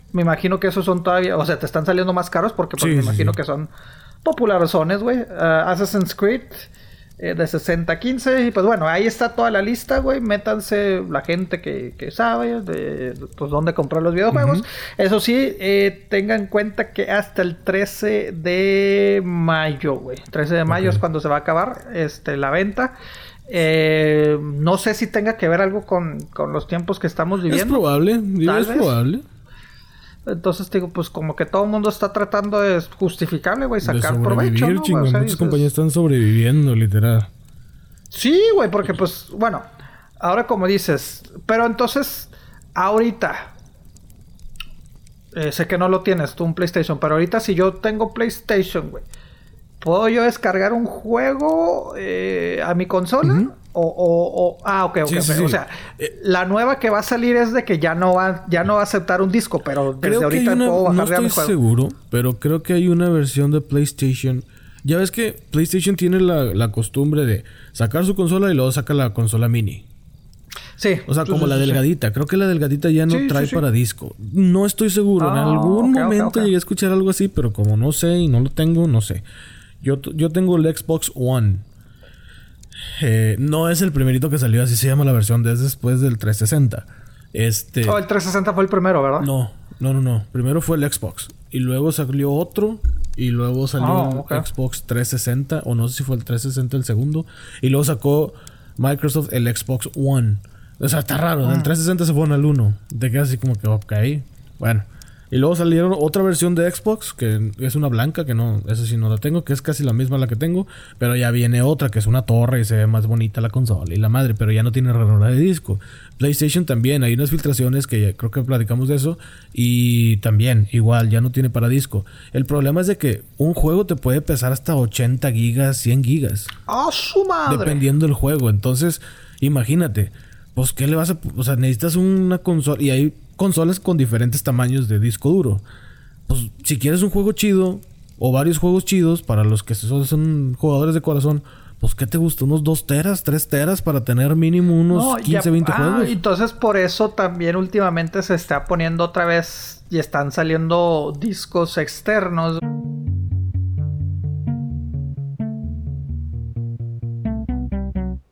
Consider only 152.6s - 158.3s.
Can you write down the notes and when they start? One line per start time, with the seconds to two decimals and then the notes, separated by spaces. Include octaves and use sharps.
152.61 D3 A#3
152.84 D3
153.07 F#2
153.31 F#2
153.54 F#2
153.78 D3
154.00 F#2
154.24 D3
154.47 C#3 A#3
154.70 D#2
154.94 C#3
155.17 C#3
155.39 C#3 A3
155.63 D#2
155.87 C#3
156.09 D#2
156.33 A#2
156.56 A#2
156.80 A#2
157.02 A#2
157.25 C2 A3
157.48 C2 B3
157.71 C2 G3
157.95 C2 F#3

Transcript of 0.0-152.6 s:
Me imagino que esos son todavía, o sea, te están saliendo más caros porque pues, me imagino que son populares, güey. Uh, Assassin's Creed eh, de 60 a 15. Y pues bueno, ahí está toda la lista, güey. Métanse la gente que, que sabe de pues, dónde comprar los videojuegos. Eso sí, eh, tengan en cuenta que hasta el 13 de mayo, güey. 13 de mayo es cuando se va a acabar este, la venta. Eh, no sé si tenga que ver algo con, con los tiempos que estamos viviendo. Es probable, es probable. Entonces digo, pues como que todo el mundo está tratando de justificarle, güey, sacar provecho. ¿no? muchas compañías están sobreviviendo, literal. Sí, güey, porque pues, bueno, ahora como dices, pero entonces, ahorita, eh, sé que no lo tienes tú un PlayStation, pero ahorita si yo tengo PlayStation, güey, ¿puedo yo descargar un juego eh, a mi consola? O, o, o, ah, ok, ok. O sea, eh, la nueva que va a salir es de que ya no va, ya no va a aceptar un disco, pero desde ahorita puedo bajar no estoy seguro, pero creo que hay una versión de PlayStation. Ya ves que PlayStation tiene la, costumbre de sacar su consola y luego saca la consola mini. Sí. O sea, como la delgadita. Creo que la delgadita ya no trae para disco. No estoy seguro. en ah, algún momento llegué a escuchar algo así, pero como no sé y no lo tengo, no sé. Yo, yo tengo el Xbox One. Eh, no es el primerito que salió, así se llama la versión, desde después del 360. Este... Oh, el 360 fue el primero, ¿verdad? No, no, no, no. Primero fue el Xbox. Y luego salió otro. Y luego salió el Xbox 360. O no sé si fue el 360 el segundo. Y luego sacó Microsoft el Xbox One. O sea, está raro. Del 360 ah. se fue al 1. Te quedas así como que, ok. Bueno. Y luego salieron otra versión de Xbox, que es una blanca, que no, esa sí no la tengo, que es casi la misma la que tengo, pero ya viene otra, que es una torre y se ve más bonita la consola y la madre, pero ya no tiene ranura de disco. PlayStation también, hay unas filtraciones que creo que platicamos de eso, y también, igual, ya no tiene para disco. El problema es de que un juego te puede pesar hasta 80 gigas, 100 gigas. ¡Ah, su madre! Dependiendo del juego. Entonces, imagínate, pues, ¿qué le vas a...? O sea, necesitas una consola, y hay consolas con diferentes tamaños de disco duro. Pues si quieres un juego chido o varios juegos chidos para los que son, jugadores de corazón, pues ¿qué te gusta? ¿Unos 2 teras, 3 teras para tener mínimo unos 15, 20 ah, juegos? Entonces por eso también últimamente se está poniendo otra vez y están saliendo discos externos,